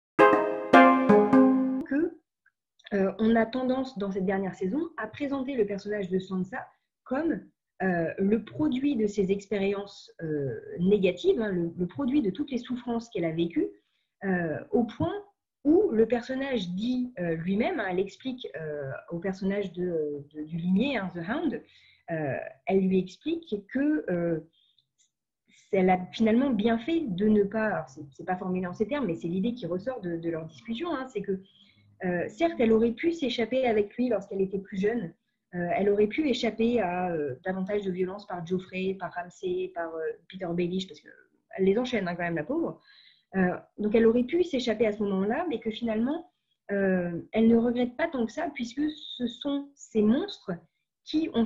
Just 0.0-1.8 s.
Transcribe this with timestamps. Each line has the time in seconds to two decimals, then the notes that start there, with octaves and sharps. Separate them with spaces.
0.19 E4 G#4 C5
0.33 D#4
0.73 C4 F4 C5 D5 F5 G#5
1.09 G#3
1.33 C4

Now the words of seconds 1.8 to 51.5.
que euh, on a tendance dans cette dernière saison à présenter le personnage de Sansa comme euh, le produit de ses expériences euh, négatives, hein, le, produit de toutes les souffrances qu'elle a vécues, au point où le personnage dit lui-même, hein, elle explique au personnage de, du limier, hein, The Hound, elle lui explique que elle a finalement bien fait de ne pas, c'est pas formulé en ces termes, mais c'est l'idée qui ressort de, leur discussion, c'est que euh, certes, elle aurait pu s'échapper avec lui lorsqu'elle était plus jeune. Euh, elle aurait pu échapper à euh, davantage de violence par Geoffrey, par Ramsay, par Peter Baelish, parce qu'elle les enchaîne hein, quand même, la pauvre. donc elle aurait pu s'échapper à ce moment-là, mais que finalement, elle ne regrette pas tant que ça, puisque ce sont ces monstres qui ont